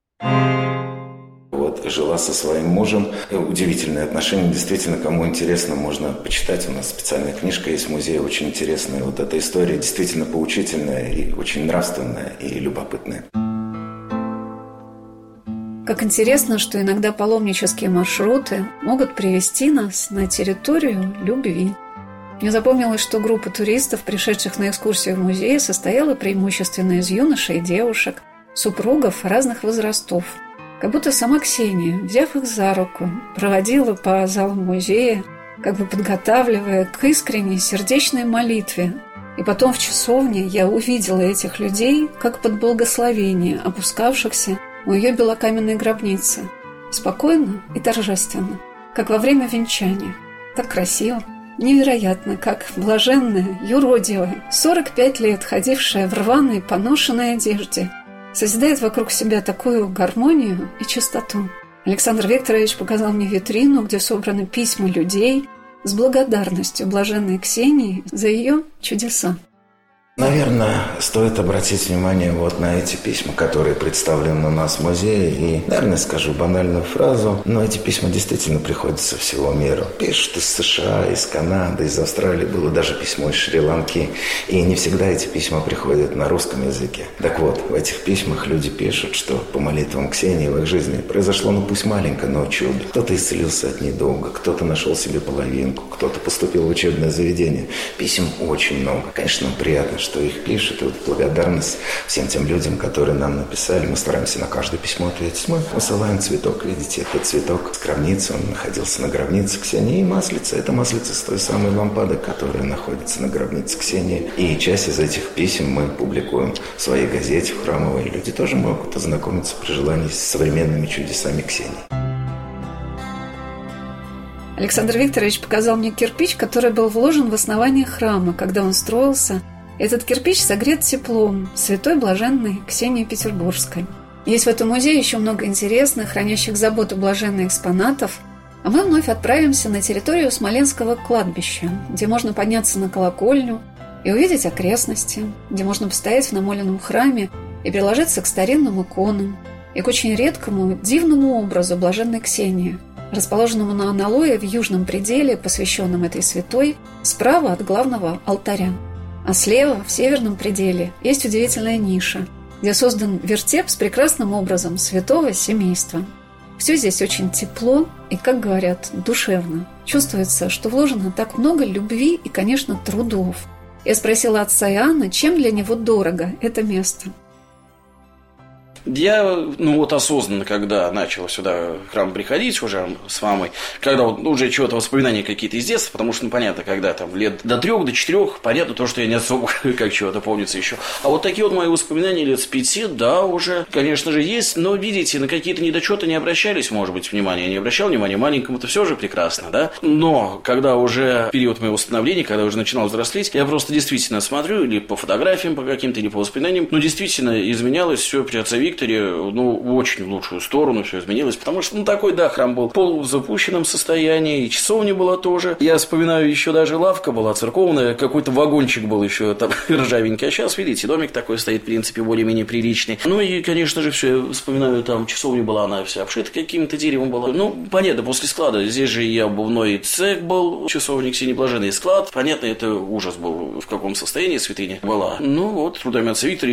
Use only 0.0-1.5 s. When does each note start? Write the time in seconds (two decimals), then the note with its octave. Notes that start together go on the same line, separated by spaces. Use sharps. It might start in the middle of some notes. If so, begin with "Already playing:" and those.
0.21 C3 F3 G#3 C5 F5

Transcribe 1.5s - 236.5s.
вот жила со своим мужем. Удивительные отношения. Действительно, кому интересно, можно почитать. У нас специальная книжка есть в музее, очень интересная. Вот эта история действительно поучительная и очень нравственная и любопытная. Как интересно, что иногда паломнические маршруты могут привести нас на территорию любви. Мне запомнилось, что группа туристов, пришедших на экскурсию в музей, состояла преимущественно из юношей и девушек, супругов разных возрастов. Как будто сама Ксения, взяв их за руку, проводила по залам музея, как бы подготавливая к искренней сердечной молитве. И потом в часовне я увидела этих людей, как под благословение опускавшихся у ее белокаменной гробницы. Спокойно и торжественно, как во время венчания. Так красиво. Невероятно, как блаженная, юродивая, 45 лет ходившая в рваной, поношенной одежде, созидает вокруг себя такую гармонию и чистоту. Александр Викторович показал мне витрину, где собраны письма людей с благодарностью блаженной Ксении за ее чудеса. Наверное, стоит обратить внимание вот на эти письма, которые представлены у нас в музее. И, наверное, скажу банальную фразу, но эти письма действительно приходят со всего мира. Пишут из США, из Канады, из Австралии. Было даже письмо из Шри-Ланки. И не всегда эти письма приходят на русском языке. Так вот, в этих письмах люди пишут, что по молитвам Ксении в их жизни произошло, ну пусть маленькое, но чудо. Кто-то исцелился от недолга, кто-то нашел себе половинку, кто-то поступил в учебное заведение. Писем очень много. Конечно, приятно, что их пишут. И вот благодарность всем тем людям, которые нам написали. Мы стараемся на каждое письмо ответить. Мы посылаем цветок, видите, этот цветок с гробницы. Он находился на гробнице Ксении. И маслица. Это маслица с той самой лампады, которая находится на гробнице Ксении. И часть из этих писем мы публикуем в своей газете храмовой. Люди тоже могут ознакомиться при желании с современными чудесами Ксении. Александр Викторович показал мне кирпич, который был вложен в основание храма, когда он строился– этот кирпич согрет теплом святой блаженной Ксении Петербургской. Есть в этом музее еще много интересных, хранящих заботу блаженной экспонатов, а мы вновь отправимся на территорию Смоленского кладбища, где можно подняться на колокольню и увидеть окрестности, где можно постоять в намоленном храме и приложиться к старинным иконам и к очень редкому, дивному образу блаженной Ксении, расположенному на аналое в южном пределе, посвященном этой святой, справа от главного алтаря. А слева, в северном пределе, есть удивительная ниша, где создан вертеп с прекрасным образом святого семейства. Все здесь очень тепло и, как говорят, душевно. Чувствуется, что вложено так много любви и, конечно, трудов. Я спросила отца Иоанна, чем для него дорого это место– я, ну вот осознанно, когда начал сюда храм приходить уже с мамой, когда вот, уже чего-то воспоминания какие-то из детства, потому что, ну, понятно, когда там лет до трех, до четырех, понятно то, что я не особо как чего-то помнится еще. А вот такие вот мои воспоминания лет с пяти, да, уже, конечно же, есть, но, видите, на какие-то недочеты не обращались, может быть, внимания. Я не обращал внимания, маленькому-то все же прекрасно, да. Но, когда уже период моего становления, когда уже начинал взрослеть, я просто действительно смотрю или по фотографиям по каким-то, или по воспоминаниям, ну, действительно, изменялось все при отце Викторе, ну, очень в лучшую сторону все изменилось, потому что, ну, такой, да, храм был в полузапущенном состоянии, и часовня была тоже. Я вспоминаю, еще даже лавка была церковная, какой-то вагончик был еще там ржавенький, а сейчас, видите, домик такой стоит, в принципе, более-менее приличный. Ну, и, конечно же, все, я вспоминаю, там часовня была, она вся обшита каким-то деревом была. Ну, понятно, после склада, здесь же и обувной цех был, часовник Синий Блаженный склад. Понятно, это ужас был, в каком состоянии святыня была. Ну, вот, трудами отца Виктора,